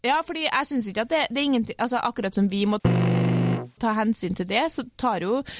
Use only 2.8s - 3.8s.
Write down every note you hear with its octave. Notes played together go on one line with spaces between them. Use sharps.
B2 F3 B3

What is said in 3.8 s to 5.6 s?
ta hensyn til det, så tar jo